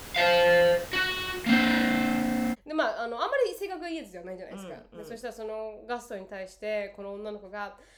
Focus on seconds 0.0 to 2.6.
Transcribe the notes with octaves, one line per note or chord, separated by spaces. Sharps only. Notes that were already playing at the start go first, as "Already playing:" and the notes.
C5 F5
F#4
A#3 C4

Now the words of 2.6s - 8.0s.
でまああのあまり性格がいいやつじゃないじゃないですか、でそしたらそのガストンに対してこの女の子が